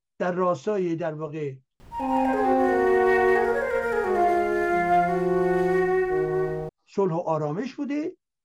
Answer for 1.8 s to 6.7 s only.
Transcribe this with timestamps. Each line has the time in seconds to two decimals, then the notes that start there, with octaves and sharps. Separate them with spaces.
1.92 A#5
2.00 C4 G#5
2.08 A#5
2.17 G#5
2.25 C5
2.34 C4 G#4
2.45 F#4
2.57 F#4
2.68 A#3
3.36 G#4
3.45 A#4
3.53 C#5
3.62 C5
3.70 A#3 A#4
3.82 A#4
3.93 G#4
4.04 G#3 F#4
4.16 F4
4.28 F4
4.72 F3
5.07 F#4
6.10 D#3